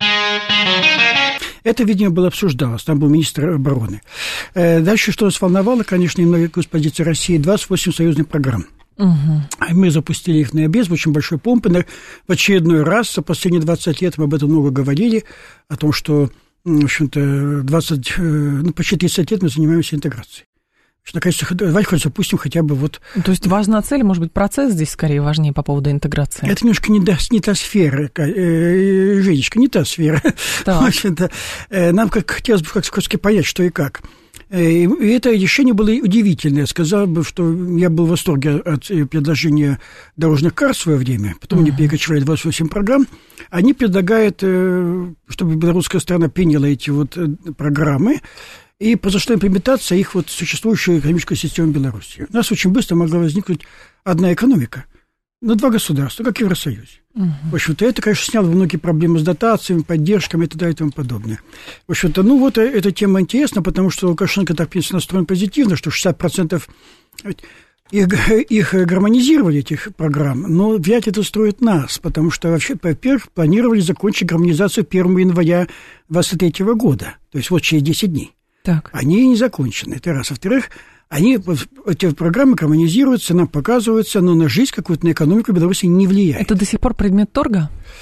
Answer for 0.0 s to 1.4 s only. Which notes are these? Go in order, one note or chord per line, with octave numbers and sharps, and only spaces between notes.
G#3
G#3
F#3
D#4
A#3
C#4